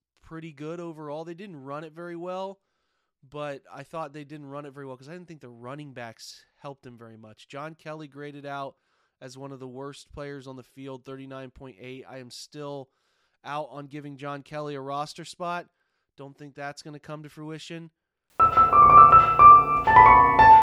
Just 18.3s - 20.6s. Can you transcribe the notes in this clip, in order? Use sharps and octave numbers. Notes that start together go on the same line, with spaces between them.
E6
E6
D6
C#6
D6
E6
E6
D6
A5
B5
C#6
A5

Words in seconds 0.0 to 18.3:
pretty good overall. They didn't run it very well, but I thought they didn't run it very well because I didn't think the running backs helped them very much. John Kelly graded out as one of the worst players on the field, 39.8. I am still out on giving John Kelly a roster spot. Don't think that's going to come to fruition